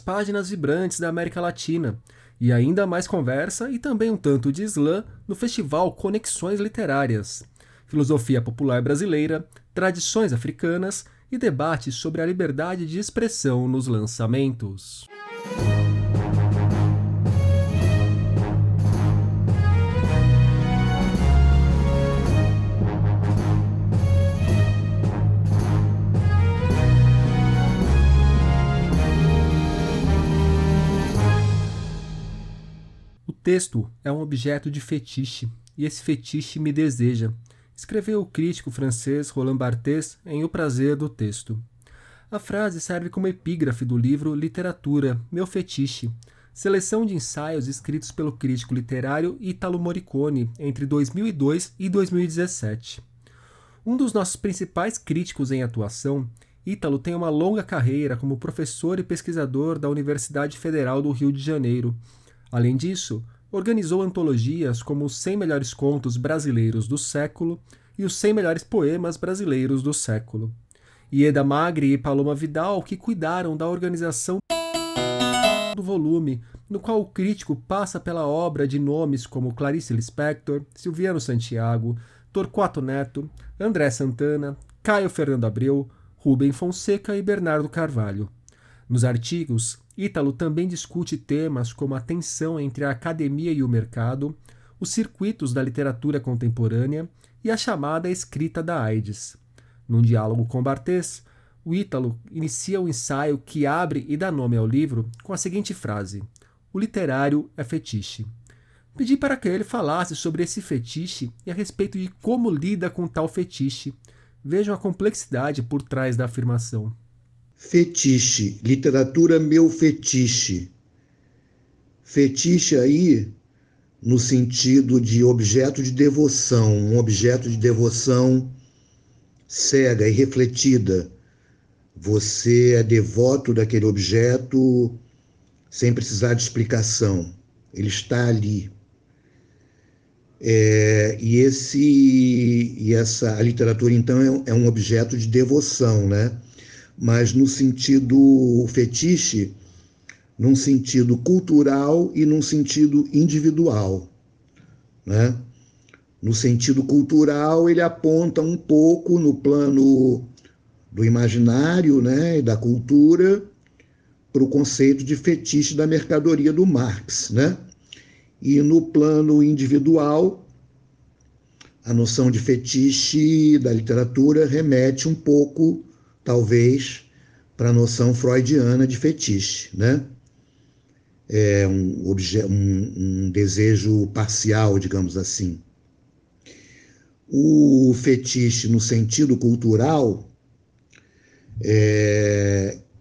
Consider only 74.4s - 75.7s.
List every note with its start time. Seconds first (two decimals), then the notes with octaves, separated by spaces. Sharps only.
74.50 E4
74.74 E4
74.96 B2
75.20 B3
75.33 F#5
75.43 G#3 E5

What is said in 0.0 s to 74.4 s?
Páginas Vibrantes da América Latina. E ainda mais conversa e também um tanto de slam no festival Conexões Literárias. Filosofia popular brasileira, tradições africanas e debates sobre a liberdade de expressão nos lançamentos. Texto é um objeto de fetiche, e esse fetiche me deseja, escreveu o crítico francês Roland Barthes em O Prazer do Texto. A frase serve como epígrafe do livro Literatura, Meu Fetiche, seleção de ensaios escritos pelo crítico literário Italo Morricone entre 2002 e 2017. Um dos nossos principais críticos em atuação, Ítalo tem uma longa carreira como professor e pesquisador da Universidade Federal do Rio de Janeiro Além disso, organizou antologias como os 100 melhores contos brasileiros do século e os 100 melhores poemas brasileiros do século. Ieda Magri e Paloma Vidal que cuidaram da organização